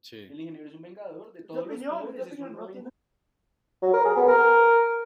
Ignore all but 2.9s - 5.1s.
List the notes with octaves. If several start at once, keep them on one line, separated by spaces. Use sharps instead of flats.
F#3
A#4
G#4
B3
A#4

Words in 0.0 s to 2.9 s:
Sí. El ingeniero es un vengador de todos los opinión, pobres, es opinión, un no tiene